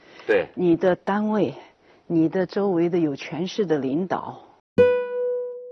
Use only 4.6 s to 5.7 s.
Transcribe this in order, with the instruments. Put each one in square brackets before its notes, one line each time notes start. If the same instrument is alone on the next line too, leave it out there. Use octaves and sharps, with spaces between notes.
[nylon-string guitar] B4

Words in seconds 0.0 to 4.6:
对，你的单位，你的周围的有权势的领导，